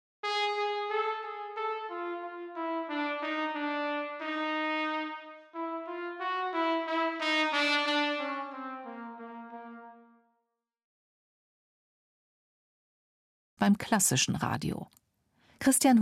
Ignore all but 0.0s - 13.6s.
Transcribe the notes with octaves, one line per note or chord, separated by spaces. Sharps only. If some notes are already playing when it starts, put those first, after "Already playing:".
G#4
G#4
A4
G#4
A4
F4
F4
E4
D4
D#4
D4
D#4
E4
F4
F#4
E4
E4
D#4
D4
D4
C#4
C4
A#3
A#3
A#3